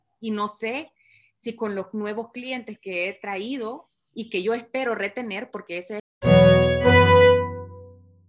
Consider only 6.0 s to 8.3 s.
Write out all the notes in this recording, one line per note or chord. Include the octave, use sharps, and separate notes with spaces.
E2 B2 F#3 B3 C#5
F#2 E3 B3 B4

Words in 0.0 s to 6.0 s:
Y no sé si con los nuevos clientes que he traído y que yo espero retener, porque esa